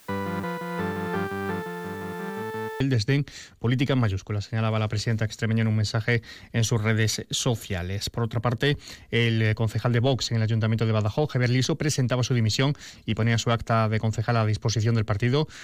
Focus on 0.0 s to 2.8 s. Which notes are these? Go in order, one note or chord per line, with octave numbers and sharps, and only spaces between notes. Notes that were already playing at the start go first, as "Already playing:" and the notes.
G2 B4
F3
F3 B4
F3
G2 A4
F3
G2 G4
G2
F3 A4
F3
G2
F3
G3
A2
A2